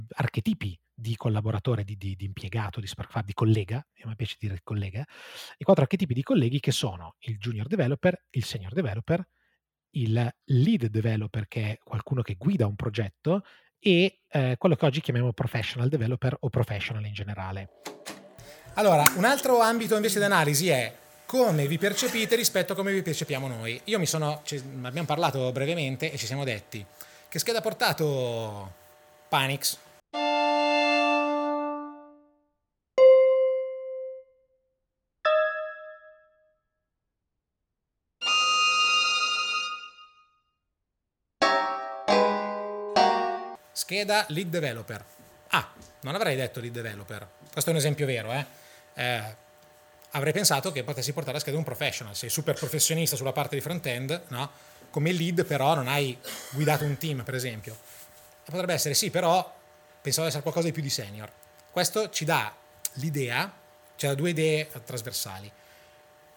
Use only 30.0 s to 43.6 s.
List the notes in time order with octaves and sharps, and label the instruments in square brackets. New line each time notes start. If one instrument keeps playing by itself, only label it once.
[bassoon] D4 [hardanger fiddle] F5 A5
[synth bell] C5
[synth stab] D#5 E6 G#6 A6
[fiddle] D#6 F6
[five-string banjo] G4 C#5 E5 A#5
G#3 G4 B4
A#3 F#4 G4